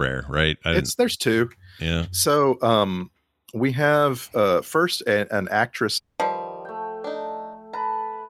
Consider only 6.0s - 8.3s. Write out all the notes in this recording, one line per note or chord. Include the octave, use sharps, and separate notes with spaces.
D#3 F3 G3 B4
A3 G5
D4 D#4
B4 A5 A#5